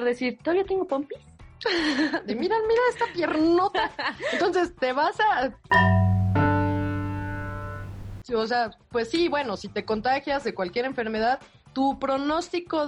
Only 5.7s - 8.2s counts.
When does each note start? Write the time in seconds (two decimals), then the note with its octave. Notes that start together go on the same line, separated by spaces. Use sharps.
5.71 G2 F#3 E5
6.35 D3